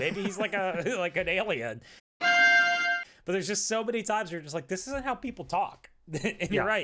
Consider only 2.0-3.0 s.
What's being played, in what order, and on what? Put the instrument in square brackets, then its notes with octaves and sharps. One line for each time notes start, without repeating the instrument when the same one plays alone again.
[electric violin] F5 G6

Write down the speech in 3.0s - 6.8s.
But there's just so many times you're just like, this isn't how people talk. and you're right.